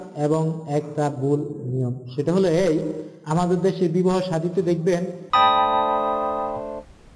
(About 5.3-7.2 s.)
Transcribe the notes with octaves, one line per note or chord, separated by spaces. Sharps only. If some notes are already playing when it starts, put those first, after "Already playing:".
A3 D4 C5 G5 A5 B5 D#6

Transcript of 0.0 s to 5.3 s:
এবং একটা ভুল নিয়ম। সেটা হলো এই, আমাদের দেশে বিবাহ সাজিতে দেখবেন